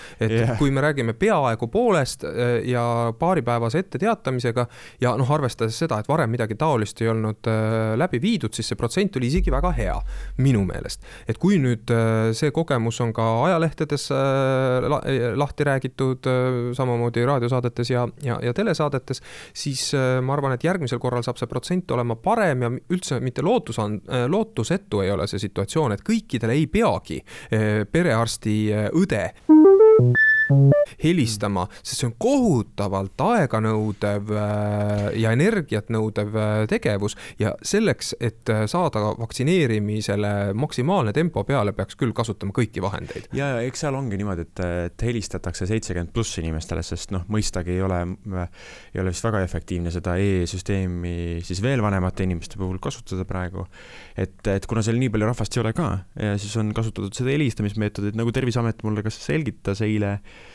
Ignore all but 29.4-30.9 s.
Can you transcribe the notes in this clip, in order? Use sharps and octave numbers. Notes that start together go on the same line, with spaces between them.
D#4
G4
A4
B2
A6
C#3
D5